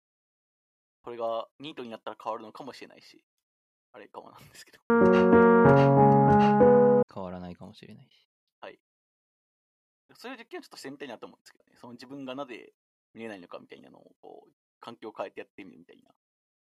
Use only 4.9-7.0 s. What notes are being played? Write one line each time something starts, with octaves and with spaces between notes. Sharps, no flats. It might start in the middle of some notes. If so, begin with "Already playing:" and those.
Already playing: A#3
F#3
A#3
C#3
G#3
G#3
B3